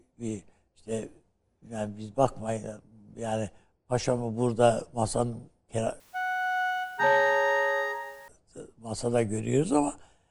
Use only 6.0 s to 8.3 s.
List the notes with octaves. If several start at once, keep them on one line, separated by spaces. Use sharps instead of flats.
F#5
G#4 C#5 A5 A#5 G6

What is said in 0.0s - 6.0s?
bir işte yani biz bakmayın yani paşamı burada masanın